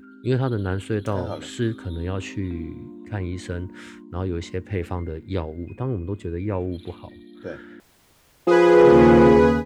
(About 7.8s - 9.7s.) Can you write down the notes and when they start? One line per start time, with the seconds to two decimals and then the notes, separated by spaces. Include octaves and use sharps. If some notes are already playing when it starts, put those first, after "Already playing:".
8.47 F3 G#4 B4
8.83 D#2 C#3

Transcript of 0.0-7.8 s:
因为他的难睡到是可能要去看医生，然后有一些配方的药物，当然我们都觉得药物不好，对，